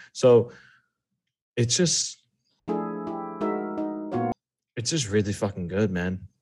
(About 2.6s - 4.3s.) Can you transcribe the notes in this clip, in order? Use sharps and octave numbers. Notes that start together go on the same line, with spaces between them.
F3 A3 D4 E4 G#4 A4
E4 G4
G#3 D#4 F#4 A#4 E5
D#4
A#2 A#3 B3 F4 F#4 C#5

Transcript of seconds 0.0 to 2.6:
So it's just,